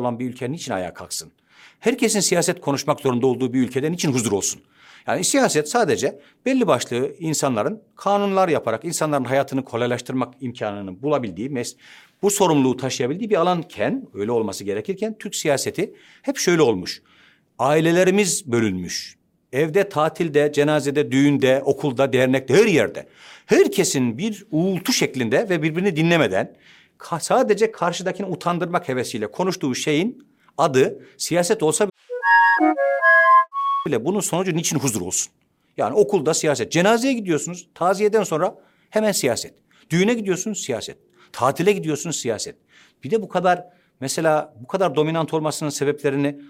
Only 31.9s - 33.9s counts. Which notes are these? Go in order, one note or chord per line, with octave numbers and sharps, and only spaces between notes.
B4
A#5 C#6 G#6
D#4 F4 F#5
C#5 F5
E5 C6 G#6
C#6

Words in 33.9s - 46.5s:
bile bunun sonucu niçin huzur olsun? Yani okulda siyaset. Cenazeye gidiyorsunuz. Taziyeden sonra hemen siyaset. Düğüne gidiyorsunuz siyaset. Tatile gidiyorsunuz siyaset. Bir de bu kadar mesela bu kadar dominant olmasının sebeplerini